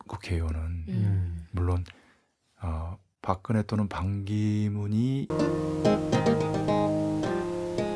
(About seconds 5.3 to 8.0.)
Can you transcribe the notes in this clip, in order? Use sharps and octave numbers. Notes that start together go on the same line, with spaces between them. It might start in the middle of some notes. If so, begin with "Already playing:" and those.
Already playing: F2 D#3
D4 F4
G#3 C4
G#2 D#3 G#3 C4
G3 A#3
G#3
G3
G#3
G#2 F3 G3
G#3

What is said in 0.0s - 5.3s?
국회의원은 음. 물론 어, 박근혜 또는 반기문이